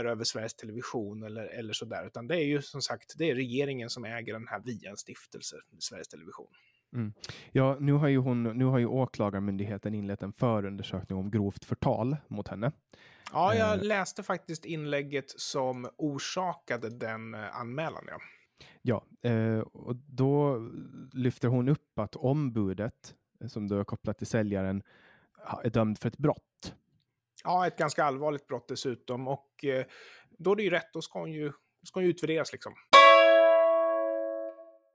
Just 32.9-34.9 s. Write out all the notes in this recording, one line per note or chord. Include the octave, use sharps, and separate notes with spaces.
E4 C#5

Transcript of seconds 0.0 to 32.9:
över Sveriges Television eller, eller sådär, utan det är ju som sagt, det är regeringen som äger den här via en stiftelse, Sveriges Television. Mm. Ja, nu har, ju hon, nu har ju Åklagarmyndigheten inlett en förundersökning om grovt förtal mot henne. Ja, jag eh. läste faktiskt inlägget som orsakade den eh, anmälan. Ja, ja eh, och då lyfter hon upp att ombudet, som då är kopplat till säljaren, är dömd för ett brott. Ja, ett ganska allvarligt brott dessutom. Och då är det ju rätt, då ska hon ju ska ju utvärderas liksom.